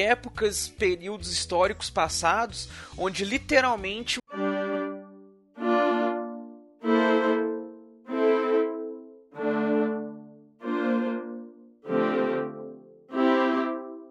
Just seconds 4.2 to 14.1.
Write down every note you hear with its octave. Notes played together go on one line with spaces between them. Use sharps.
G3 D4 G4 D5
A#3 D4 F4
A#3 E4 A4 C5
C4 E4 A4
D3 A3 D4
A#3 D4 F4 C5
D3 F3 A3 C4 G4
C4 E4 G4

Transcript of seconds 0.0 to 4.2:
épocas, períodos históricos passados, onde literalmente